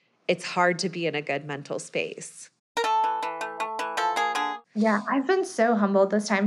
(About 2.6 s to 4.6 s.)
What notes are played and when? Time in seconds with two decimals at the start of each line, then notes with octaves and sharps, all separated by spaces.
2.77 A#4
2.84 A3 A4
3.04 E3
3.23 E3
3.41 A3
3.60 A3
3.79 E3
3.97 F3 A4
4.16 A#3 G#4
4.35 D3 G#4